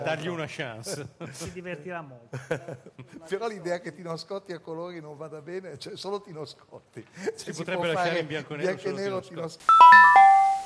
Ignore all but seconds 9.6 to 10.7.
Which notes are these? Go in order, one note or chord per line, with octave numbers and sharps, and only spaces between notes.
E6
B5
A6
D6
G5